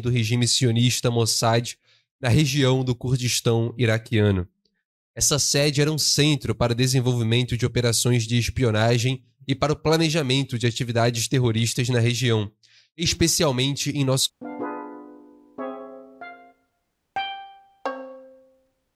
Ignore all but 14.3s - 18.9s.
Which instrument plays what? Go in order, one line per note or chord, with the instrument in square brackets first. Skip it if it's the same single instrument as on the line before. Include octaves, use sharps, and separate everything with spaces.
[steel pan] B3 D4 F5
D4 F4 G#4 B4
C4 G#4 C#5 E5
F5
G5
[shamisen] C4 C#5